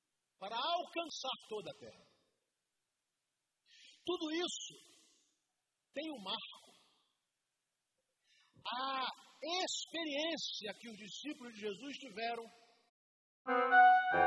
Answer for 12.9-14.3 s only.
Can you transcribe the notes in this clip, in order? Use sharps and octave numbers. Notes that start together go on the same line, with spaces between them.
B3 C4
F#5
F2 E3 F#5 G5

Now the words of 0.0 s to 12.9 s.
para alcançar toda a terra. Tudo isso tem um marco. A experiência que os discípulos de Jesus tiveram